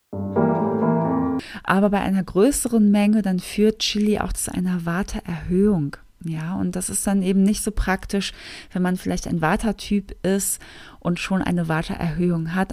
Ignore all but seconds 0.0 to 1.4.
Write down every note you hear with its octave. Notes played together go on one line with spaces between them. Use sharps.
G2
E3 G3 A#3
A2
E3 A#3
F2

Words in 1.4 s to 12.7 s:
Aber bei einer größeren Menge, dann führt Chili auch zu einer Vata-Erhöhung. Ja, und das ist dann eben nicht so praktisch, wenn man vielleicht ein Vata-Typ ist und schon eine Vata-Erhöhung hat.